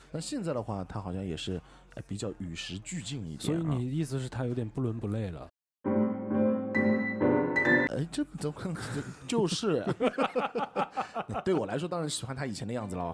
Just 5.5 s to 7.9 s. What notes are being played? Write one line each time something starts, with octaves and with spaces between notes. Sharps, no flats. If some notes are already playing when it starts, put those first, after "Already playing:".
A2 G3 C4
A2 G3 C4
A2 G3 C4 B6
E2 C3 F3 B3 D4
B6
C3 F3 B3 D4 A6